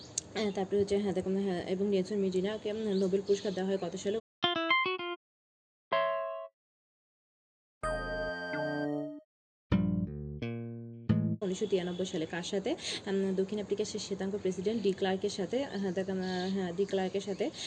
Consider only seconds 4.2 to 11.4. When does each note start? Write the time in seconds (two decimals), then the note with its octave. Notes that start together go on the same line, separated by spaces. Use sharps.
4.44 F4
4.56 E4
4.70 C6
4.86 F#4
4.99 F4
5.92 C#5 E5 C6
7.83 E1 F2 D#5 G6
8.53 D3 D4
9.71 A#1 G2 F3 G3
10.07 D2
10.42 A#2
11.09 A2 E3 G#3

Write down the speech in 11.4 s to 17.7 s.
উনিশশো তিরানব্বই সালে। কার সাথে? দক্ষিণ আফ্রিকার শ্বেতাঙ্গ প্রেসিডেন্ট ডি ক্লার্কের সাথে হ্যাঁ দেখুন হ্যাঁ ডি ক্লার্কের সাথে